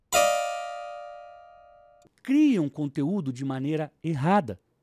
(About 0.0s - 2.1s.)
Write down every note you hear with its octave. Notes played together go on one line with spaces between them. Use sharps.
D5 D#5 F5 B5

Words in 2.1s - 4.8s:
criam conteúdo de maneira errada.